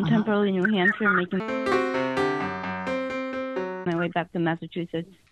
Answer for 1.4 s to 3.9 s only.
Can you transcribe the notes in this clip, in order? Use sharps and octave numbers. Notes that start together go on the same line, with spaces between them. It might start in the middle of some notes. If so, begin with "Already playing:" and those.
Already playing: A3
C4
G4
C4 F#4
C3
D3 G4
F#2
F#2
C4
C4
C4
F#3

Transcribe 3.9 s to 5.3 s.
my way back to Massachusetts.